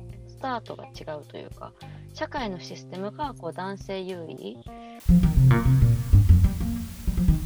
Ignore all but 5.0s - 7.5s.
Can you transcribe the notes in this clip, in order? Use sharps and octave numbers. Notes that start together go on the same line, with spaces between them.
F3
D#3
C3
A#2
C3
A#2
G2
F2
G3
A#3
G3
F3
D#3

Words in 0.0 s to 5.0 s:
スタートが違うというか社会のシステムがこう男性優位、うん